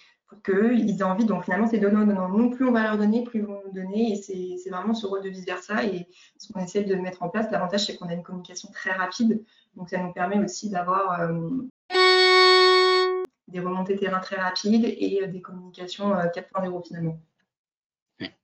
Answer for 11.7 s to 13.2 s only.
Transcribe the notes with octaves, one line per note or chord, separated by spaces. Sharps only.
F#4 C#6